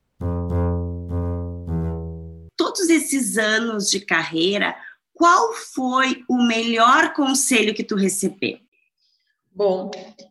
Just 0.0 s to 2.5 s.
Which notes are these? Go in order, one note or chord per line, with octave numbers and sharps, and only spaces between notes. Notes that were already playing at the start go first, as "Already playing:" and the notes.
F2
F2
F2
E2